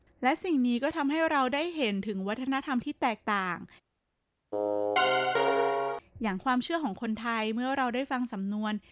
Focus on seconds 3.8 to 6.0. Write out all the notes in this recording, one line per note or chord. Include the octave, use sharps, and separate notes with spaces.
G#2
C3 F#5 C6 F6
C#3 A#4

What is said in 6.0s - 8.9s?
อย่างความเชื่อของคนไทยเมื่อเราได้ฟังสำนวน